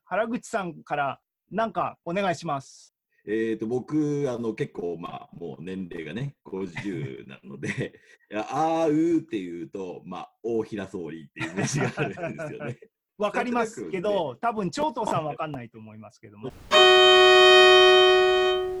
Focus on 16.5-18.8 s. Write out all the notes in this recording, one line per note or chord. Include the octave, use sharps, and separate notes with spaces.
F#4 D#5